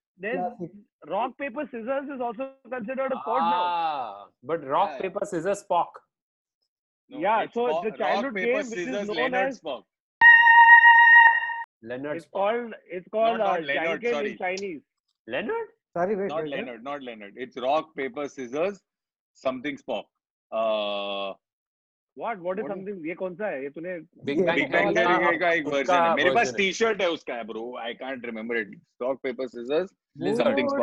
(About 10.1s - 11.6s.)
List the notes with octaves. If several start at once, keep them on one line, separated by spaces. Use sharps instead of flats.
A#5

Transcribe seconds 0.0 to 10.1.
then Classic. rock paper scissors is also considered a sport now Ah, but rock, Yeah. paper, scissors, Spock. No, Yeah, it's so Spock- the childhood rock, paper, game which is scissors, known Leonard as- Spock.